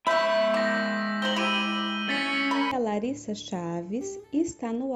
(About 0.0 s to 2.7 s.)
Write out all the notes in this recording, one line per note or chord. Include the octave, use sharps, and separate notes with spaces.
G#3 E5 B5 C#6 E6 G6 B6
D#3 D6 A#6
C4 D#4 C5 F#7 G7
E4 G4 E6 D#7
C#4 A6 B6 C#7
A#4 B5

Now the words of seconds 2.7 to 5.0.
é a Larissa Chaves e está no